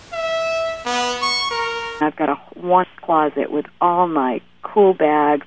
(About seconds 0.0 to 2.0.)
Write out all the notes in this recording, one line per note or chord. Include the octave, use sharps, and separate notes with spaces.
E5
B3
C#6
A#4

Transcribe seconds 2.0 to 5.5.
I've got a one closet with all my cool bags,